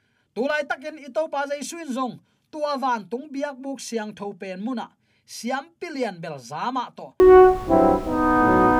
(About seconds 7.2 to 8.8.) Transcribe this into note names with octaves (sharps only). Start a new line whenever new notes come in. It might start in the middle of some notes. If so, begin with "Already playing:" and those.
Already playing: D#4 F#4
G2 F#3 C4 E4
B3 D#4
A2 F#3